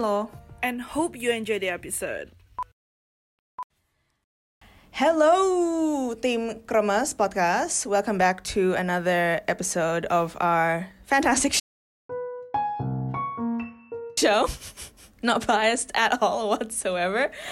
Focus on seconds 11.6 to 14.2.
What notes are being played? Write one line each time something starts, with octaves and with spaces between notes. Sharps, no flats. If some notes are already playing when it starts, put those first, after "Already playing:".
B4
G#5
C2
C#6
A#3
E7
A#4